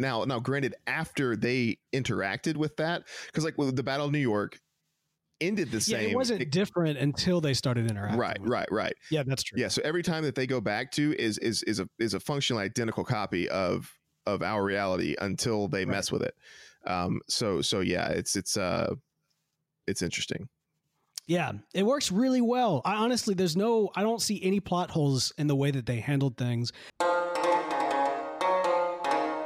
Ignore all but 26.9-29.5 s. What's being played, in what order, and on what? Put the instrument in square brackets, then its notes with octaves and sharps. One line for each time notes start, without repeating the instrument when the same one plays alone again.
[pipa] F3
D#3
F3
D#3
C#3
D#3
C#3
D#3
F#3
F3
C#3
D#3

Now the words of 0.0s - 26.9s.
now now granted after they interacted with that because like with the battle of new york ended the yeah, same it wasn't different until they started interacting. right right right Yeah, that's true. yeah so every time that they go back to is is is a is a functionally identical copy of of our reality until they mess with it um so so yeah it's it's uh it's interesting Yeah, it works really well. I honestly, there's no, I don't see any plot holes in the way that they handled things.